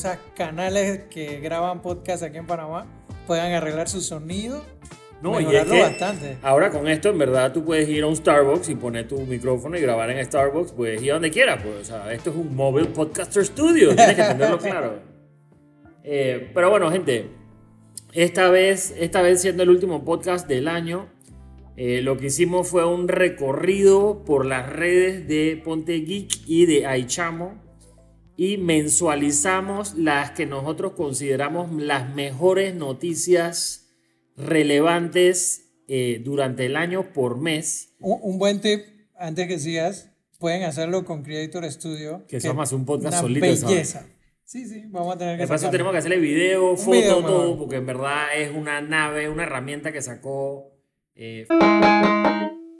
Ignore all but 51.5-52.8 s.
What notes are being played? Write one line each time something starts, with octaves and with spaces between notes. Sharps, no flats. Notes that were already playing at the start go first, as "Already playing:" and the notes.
Already playing: E4
G#3
G#3
G#3
D#4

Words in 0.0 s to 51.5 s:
canales que graban podcast aquí en Panamá puedan arreglar su sonido. No, y es que bastante. ahora con esto, en verdad, tú puedes ir a un Starbucks y poner tu micrófono y grabar en Starbucks, puedes ir a donde quieras. Pues, o sea, esto es un Mobile Podcaster Studio, tienes que tenerlo claro. Eh, pero bueno, gente, esta vez, esta vez siendo el último podcast del año, eh, lo que hicimos fue un recorrido por las redes de Ponte Geek y de Aichamo y mensualizamos las que nosotros consideramos las mejores noticias relevantes eh, durante el año por mes. Un, un buen tip, antes que sigas, pueden hacerlo con Creator Studio. Que a hacer un podcast una solito, ¿sabes? belleza. Sí, sí, vamos a tener que De paso sacarlo. tenemos que hacerle video, foto, video todo, porque en verdad es una nave, una herramienta que sacó eh,